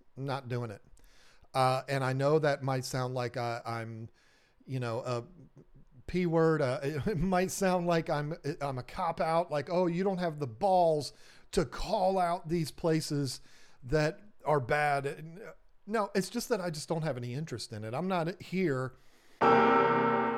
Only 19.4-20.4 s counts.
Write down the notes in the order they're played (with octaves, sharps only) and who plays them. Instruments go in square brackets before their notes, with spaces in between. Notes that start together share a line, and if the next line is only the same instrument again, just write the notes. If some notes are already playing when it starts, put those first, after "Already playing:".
[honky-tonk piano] F#1 E2 C3 A#4 G5 E6